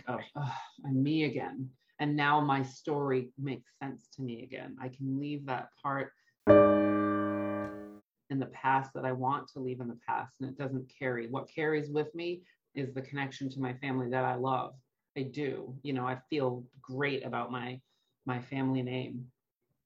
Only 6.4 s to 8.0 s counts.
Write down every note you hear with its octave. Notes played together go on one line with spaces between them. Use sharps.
G#2 D5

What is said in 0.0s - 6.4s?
of oh, I'm me again. And now my story makes sense to me again. I can leave that part